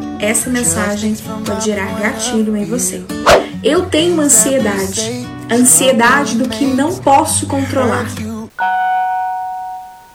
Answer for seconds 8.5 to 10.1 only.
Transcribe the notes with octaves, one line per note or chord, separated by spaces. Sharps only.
F#5 A#5 F#6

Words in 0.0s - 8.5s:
Essa mensagem pode gerar gatilho em você. Eu tenho ansiedade, ansiedade do que não posso controlar.